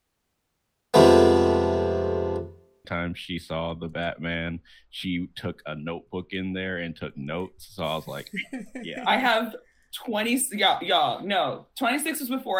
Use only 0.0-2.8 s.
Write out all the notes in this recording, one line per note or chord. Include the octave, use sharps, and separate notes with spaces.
F2 C3 F3 G#3 A3 B3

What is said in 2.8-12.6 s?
time she saw the Batman, she took a notebook in there and took notes. So I was like, yeah, I have 20 yeah, y'all, no. 26 was before